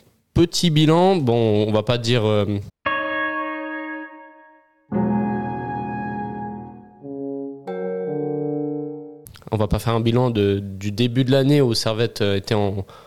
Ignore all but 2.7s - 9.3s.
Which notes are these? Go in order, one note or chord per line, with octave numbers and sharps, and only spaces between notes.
D#4 C#5
E1 A#1 C#3 F#3 G#3 G#5
C#3
F#3 A#4 G5
D3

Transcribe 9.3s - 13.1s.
on va pas faire un bilan de, du début de l'année où Servette était en,